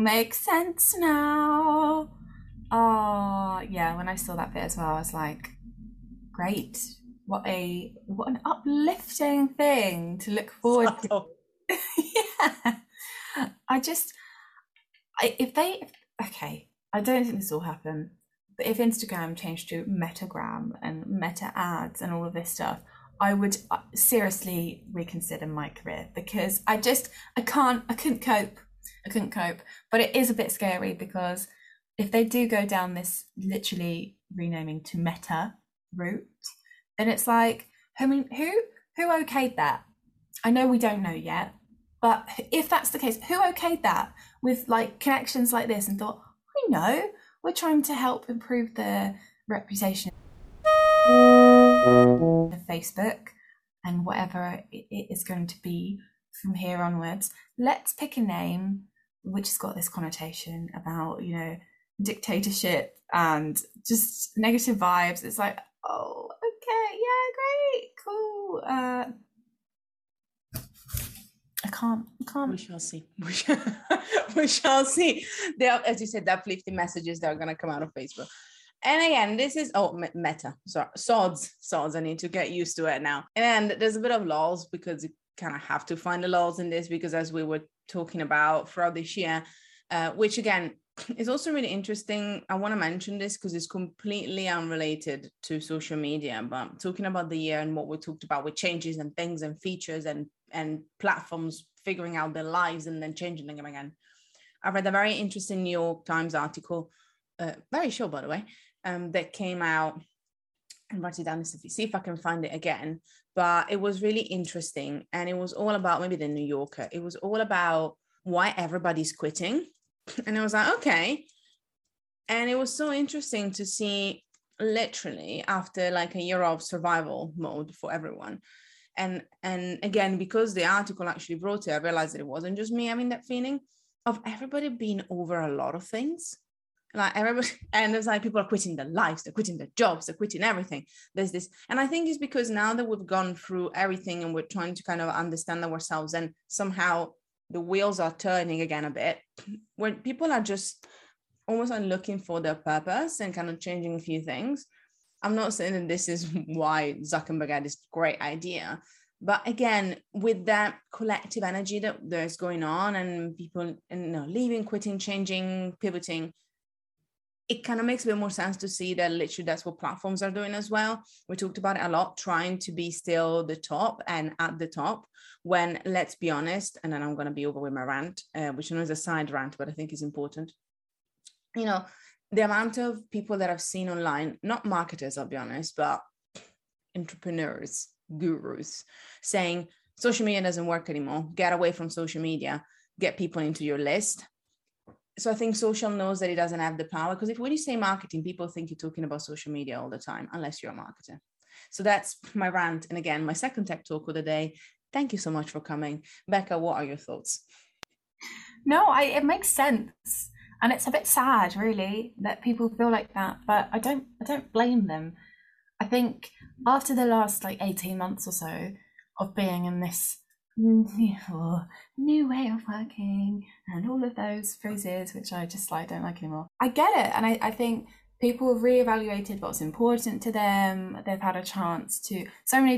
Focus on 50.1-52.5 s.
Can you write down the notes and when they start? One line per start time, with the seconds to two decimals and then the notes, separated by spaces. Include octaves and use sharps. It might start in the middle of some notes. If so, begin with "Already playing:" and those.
50.65 D#5
51.08 B3
51.84 B2
52.19 E3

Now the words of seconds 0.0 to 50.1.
makes sense now. Oh yeah, when I saw that bit as well, I was like, great. What a what an uplifting thing to look forward to. yeah. I just I, if they okay, I don't think this will happen. But if Instagram changed to Metagram and Meta ads and all of this stuff, I would uh, seriously reconsider my career because I just I can't I couldn't cope. I couldn't cope. But it is a bit scary because if they do go down this literally renaming to Meta route, then it's like I mean who who okayed that? I know we don't know yet, but if that's the case, who okayed that with like connections like this and thought, I know, we're trying to help improve the reputation